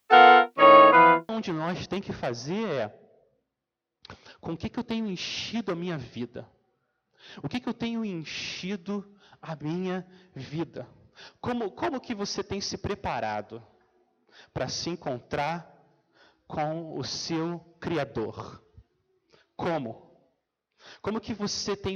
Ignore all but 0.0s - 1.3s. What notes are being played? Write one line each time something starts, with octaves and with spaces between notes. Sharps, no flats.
B3 F4 A4 A#4 F5 F#5
A2 D#3 C#4 D#4 C#5
E3 F3 B3 F4 B4